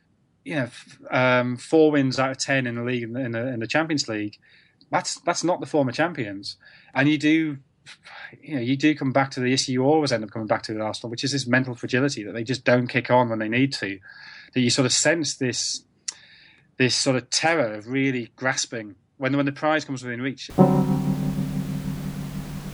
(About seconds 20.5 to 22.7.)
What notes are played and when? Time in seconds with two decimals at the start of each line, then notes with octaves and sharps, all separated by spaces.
20.58 D3 F#3 G3 C4